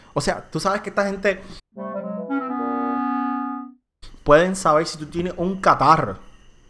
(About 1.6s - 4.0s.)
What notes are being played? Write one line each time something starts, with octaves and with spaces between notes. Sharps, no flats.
C3 G3 A3
G3
F#3 G#3
E3
C#4
C4
B3 C#4
A#2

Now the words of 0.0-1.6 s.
O sea, tú sabes que esta gente